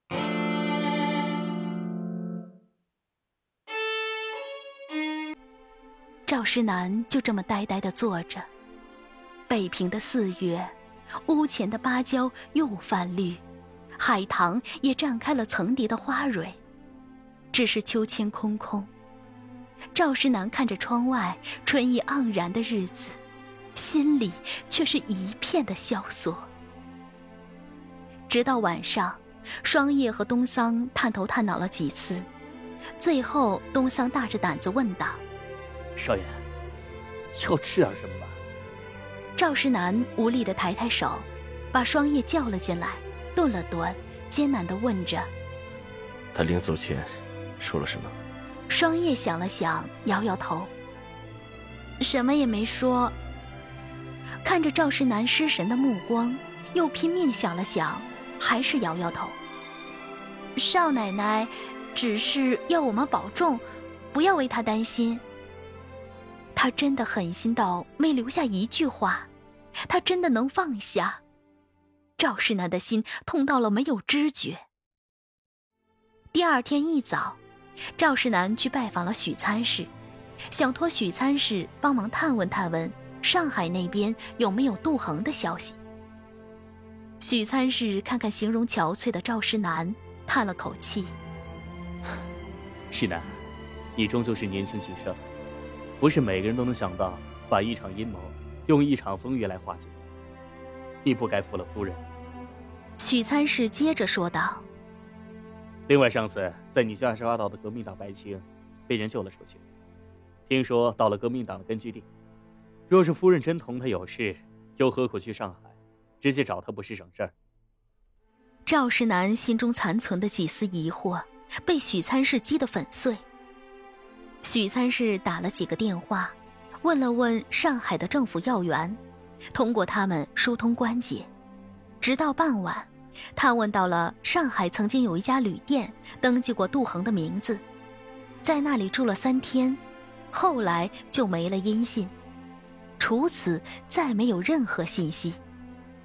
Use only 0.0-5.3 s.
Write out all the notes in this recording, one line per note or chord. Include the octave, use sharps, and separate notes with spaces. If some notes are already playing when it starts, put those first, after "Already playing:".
F3 F#3 A3 D4
A4
C#5
D#4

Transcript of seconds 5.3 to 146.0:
赵世南就这么呆呆的坐着。北平的四月，屋前的芭蕉又泛绿，海棠也绽开了层叠的花蕊。只是秋千空空。赵世南看着窗外春意盎然的日子。心里却是一片的萧索。直到晚上，双叶和东桑探头探脑了几次，最后东桑大着胆子问道：“少爷，要吃点什么吧？”赵世南无力的抬抬手，把双叶叫了进来，顿了顿，艰难的问着：“他临走前说了什么？”双叶想了想，摇摇头：“什么也没说。”看着赵世南失神的目光，又拼命想了想，还是摇摇头。少奶奶只是要我们保重，不要为他担心。他真的狠心到没留下一句话，他真的能放下？赵世南的心痛到了没有知觉。第二天一早，赵世南去拜访了许参事，想托许参事帮忙探问探问。上海那边有没有杜恒的消息？许参事看看形容憔悴的赵世南，叹了口气：“世南，你终究是年轻气盛，不是每个人都能想到把一场阴谋用一场风雨来化解。你不该负了夫人。”许参事接着说道：“另外，上次在你家抓到的革命党白青，被人救了出去，听说到了革命党的根据地。”若是夫人真同他有事，又何苦去上海，直接找他不是省事儿？赵世南心中残存的几丝疑惑，被许参事击得粉碎。许参事打了几个电话，问了问上海的政府要员，通过他们疏通关节。直到傍晚，他问到了上海曾经有一家旅店登记过杜恒的名字，在那里住了三天，后来就没了音信。除此，再没有任何信息。